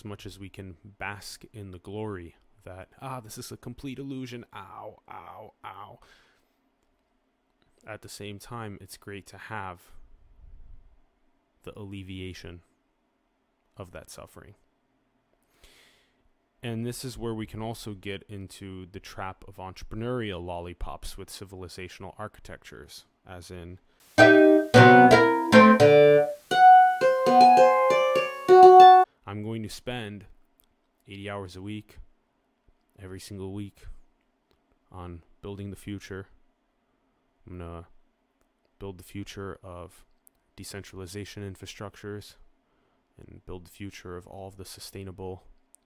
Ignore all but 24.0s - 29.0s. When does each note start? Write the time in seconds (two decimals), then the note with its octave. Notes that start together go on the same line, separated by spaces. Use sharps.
24.18 D#4 G4 E5
24.74 C3 F#3 B3
25.11 E4 A#4
25.52 A3 C4 C5
25.80 D3
26.51 F#5
27.01 C5
27.26 B3
27.41 G#5
27.57 C5
27.90 D5
28.15 C#5
28.48 F#4
28.63 F#4
28.80 A5